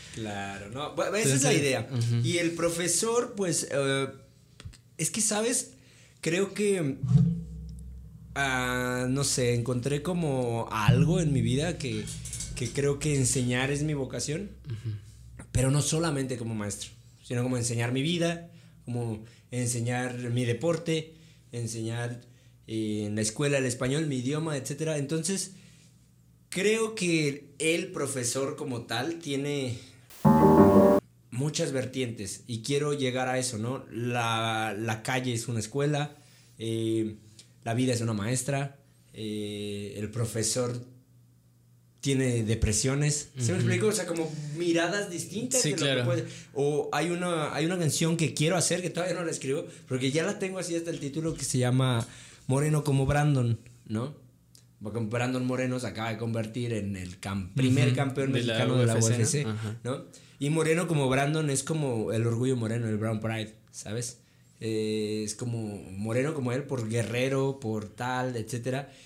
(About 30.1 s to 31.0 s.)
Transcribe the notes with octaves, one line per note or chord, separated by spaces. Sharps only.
D#2
D#3 G3
G2
G3 A#3 C#4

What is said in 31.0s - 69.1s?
muchas vertientes y quiero llegar a eso, ¿no? La, calle es una escuela, eh, la vida es una maestra, eh, el profesor tiene depresiones. ¿Se me explico? O sea, como miradas distintas. Sí, claro. O hay una, hay una canción que quiero hacer que todavía no la escribo, porque ya la tengo así hasta el título que se llama Moreno como Brandon, ¿no? Porque Brandon Moreno se acaba de convertir en el primer campeón mexicano de la UFC, ¿no? Y Moreno como Brandon es como el orgullo moreno, el Brown Pride, ¿sabes? Eh, es como Moreno como él por guerrero, por tal, etcétera.